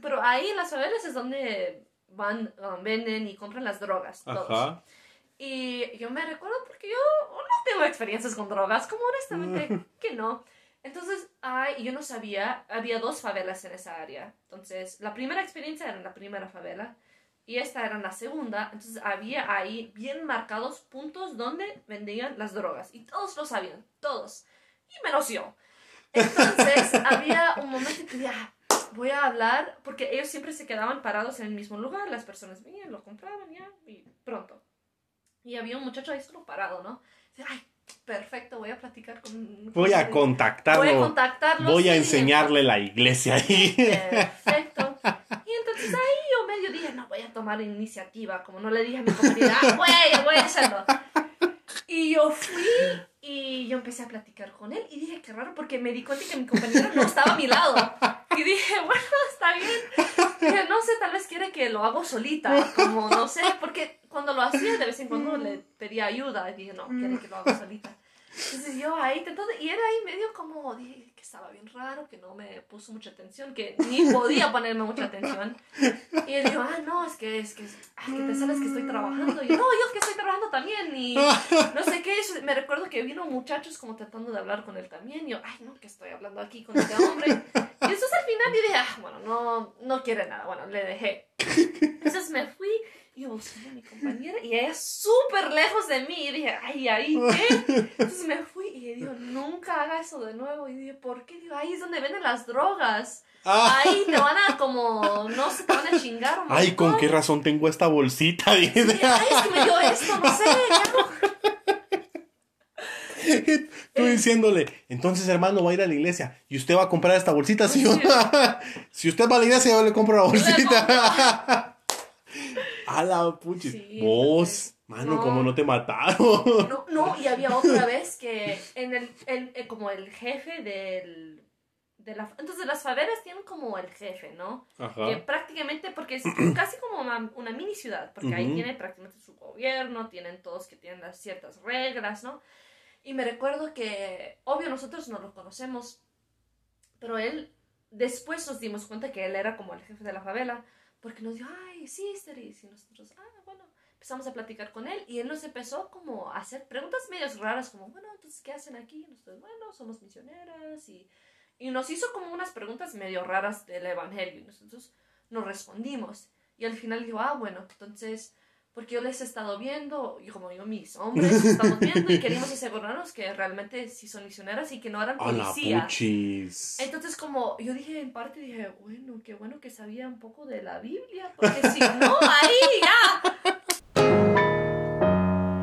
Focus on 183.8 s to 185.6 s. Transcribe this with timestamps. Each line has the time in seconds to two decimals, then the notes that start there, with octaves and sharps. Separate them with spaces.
183.96 D#2 A#2 C4 G#4
184.10 G#2 F#3
184.35 B5 A6 C#7
185.01 F#2 D#5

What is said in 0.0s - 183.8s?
Pero ahí en las favelas es donde van, um, venden y compran las drogas. Todos. Y yo me recuerdo porque yo no tengo experiencias con drogas, como honestamente que no. Entonces, ay, yo no sabía, había dos favelas en esa área. Entonces, la primera experiencia era en la primera favela y esta era en la segunda. Entonces, había ahí bien marcados puntos donde vendían las drogas y todos lo sabían, todos. Y menos yo. Entonces, había un momento en que dije, "Ah, voy a hablar, porque ellos siempre se quedaban parados en el mismo lugar, las personas venían, lo compraban ya, y pronto. Y había un muchacho ahí solo parado, ¿no? Dice, ay, perfecto, voy a platicar con... Voy a con- contactarlo. Voy a contactarlo. Voy a sí, enseñarle la iglesia ahí. Perfecto. Y entonces ahí yo medio dije, no voy a tomar iniciativa, como no le dije a mi compañera, ah, voy, voy a hacerlo. Y Y yo fui y yo empecé a platicar con él y dije, qué raro, porque me di cuenta que mi compañero no estaba a mi lado. Y dije, bueno, está bien. Dije, no sé, tal vez quiere que lo hago solita, como no sé, porque cuando lo hacía de vez en cuando le pedía ayuda y dije, no, quiere que lo haga solita. Entonces yo ahí todo y era ahí medio como, dije que estaba bien raro, que no me puso mucha atención, que ni podía ponerme mucha atención. Y él dijo, ah, no, es que, es que, ah, que te sabes que estoy trabajando. Y yo, no, yo que estoy trabajando también. Y no sé qué, eso, me recuerdo que vino muchachos como tratando de hablar con él también. Y yo, ay, no, que estoy hablando aquí con este hombre. Y entonces al final dije, ah, bueno, no, no quiere nada. Bueno, le dejé. Entonces me fui y yo a mi compañera y ella súper lejos de mí. Y dije, ay, ahí, ¿qué? Entonces me fui y le digo, nunca haga eso de nuevo. Y dije, ¿por qué? Digo, ahí es donde venden las drogas. Ah. Ahí te van a como, no sé, te van a chingar. un Ay, ¿con montón". qué razón tengo esta bolsita? Y, Dice. ay, es que me dio esto, no sé. ya no- Tú diciéndole, entonces hermano va a ir a la iglesia y usted va a comprar esta bolsita. Si, yo- si usted va a la iglesia, yo le compro la bolsita. A la puchi. Sí, Vos, mano, No. como no te mataron. No, no, y había otra vez que en el, el- el- como el jefe del, de la... Entonces las favelas tienen como el jefe, ¿no? Que Ajá. prácticamente, porque es casi como una, una mini ciudad, porque ahí Ujú. tiene prácticamente su gobierno, tienen todos que tienen las ciertas reglas, ¿no? Y me recuerdo que, obvio, nosotros no lo conocemos, pero él, después nos dimos cuenta que él era como el jefe de la favela, porque nos dijo, ay, sí, Esteris, y nosotros, ah, bueno, empezamos a platicar con él, y él nos empezó como a hacer preguntas medias raras, como, bueno, entonces, ¿qué hacen aquí? Nosotros, bueno, somos misioneras, y, y nos hizo como unas preguntas medio raras del evangelio, y nosotros nos respondimos. Y al final dijo, ah, bueno, entonces, porque yo les he estado viendo, y como yo, mis hombres, estamos viendo y queríamos asegurarnos que realmente sí son misioneras y que no eran policías. Entonces, como yo dije en parte, dije, bueno, qué bueno que sabía un poco de la Biblia, porque si no, ahí ya